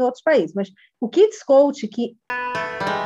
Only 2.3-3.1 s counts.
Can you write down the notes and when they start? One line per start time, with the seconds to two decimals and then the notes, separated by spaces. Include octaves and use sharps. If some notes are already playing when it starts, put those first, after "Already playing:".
Already playing: B3
2.55 A3
2.80 G3
2.87 G#3